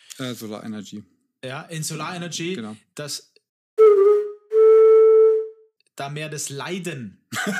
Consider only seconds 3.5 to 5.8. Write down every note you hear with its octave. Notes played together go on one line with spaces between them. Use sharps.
A4
G#4
G4
G#4
A4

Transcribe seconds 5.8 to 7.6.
da mehr das Leiden